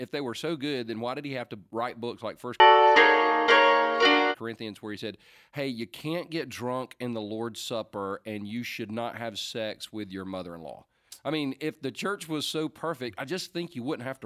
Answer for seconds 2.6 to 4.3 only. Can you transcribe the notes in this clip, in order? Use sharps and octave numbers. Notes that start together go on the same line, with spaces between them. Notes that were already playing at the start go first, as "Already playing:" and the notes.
Already playing: F#4 A4 D5
A#3 D#4 G#4 C#5
A#3 D#4 G#4 C#5
D4 F#4 A#4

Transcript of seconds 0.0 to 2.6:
If they were so good, then why did he have to write books like First